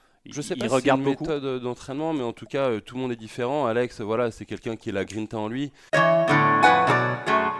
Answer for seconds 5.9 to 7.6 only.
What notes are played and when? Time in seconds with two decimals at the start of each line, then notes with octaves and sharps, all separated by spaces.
5.93 E3 A3 C#5 D#5
6.28 A2 D3 B3
6.63 F2 A2 B4 F#5 G#5
6.87 B2 F#3 A4 D5
7.26 F#2 A3 F#4 G#4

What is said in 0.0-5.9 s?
je sais pas il si regarde une méthode d'entraînement, mais en tout cas, euh, tout le monde est différent. Alex, voilà, c'est quelqu'un qui a la grinta en lui.